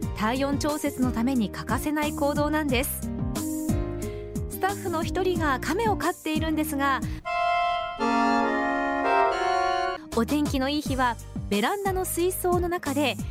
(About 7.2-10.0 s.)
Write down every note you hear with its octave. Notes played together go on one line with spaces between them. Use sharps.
E5 F5 C6
A#3 C#4 G#4 A5 F6
C#4 F4 D#5
G4 A#4 C5 E5 F5
F4 F#4 C#5 F6 F#6